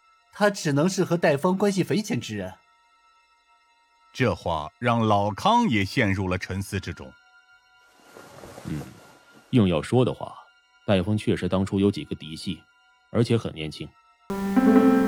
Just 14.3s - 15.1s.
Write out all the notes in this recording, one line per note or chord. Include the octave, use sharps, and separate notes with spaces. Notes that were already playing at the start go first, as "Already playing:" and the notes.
Already playing: G3
C4
A3
C4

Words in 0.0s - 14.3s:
他只能是和戴峰关系匪浅之人。这话让老康也陷入了沉思之中。嗯，硬要说的话，戴峰确实当初有几个嫡系，而且很年轻。